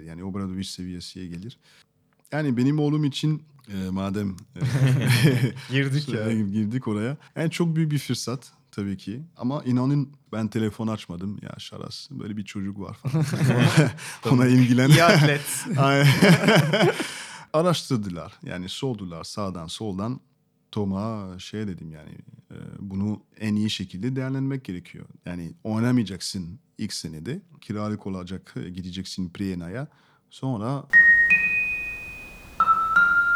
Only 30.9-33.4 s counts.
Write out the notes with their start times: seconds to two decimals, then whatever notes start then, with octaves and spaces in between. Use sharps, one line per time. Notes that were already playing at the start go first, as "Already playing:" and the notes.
30.93 A#6
31.30 D#7
32.60 E6
32.96 F6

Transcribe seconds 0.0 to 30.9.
Yani Obradovic seviyesiye gelir. Yani benim oğlum için e, madem e, Girdik ya. girdik oraya. Yani çok büyük bir fırsat tabii ki. Ama inanın ben telefon açmadım. Ya Şaras böyle bir çocuk var falan. Ona ilgilen. İyi atlet. Araştırdılar. Yani sordular sağdan soldan. Tom'a şey dedim yani e, bunu en iyi şekilde değerlendirmek gerekiyor. Yani oynamayacaksın ilk senede. Kiralık olacak e, gideceksin Priena'ya. Sonra